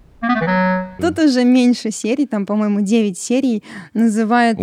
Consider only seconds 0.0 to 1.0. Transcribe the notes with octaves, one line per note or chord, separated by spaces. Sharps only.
A#3
B3
A3
E3
F#3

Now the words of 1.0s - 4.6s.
тут уже меньше серий, там, по-моему, 9 серий. Называется...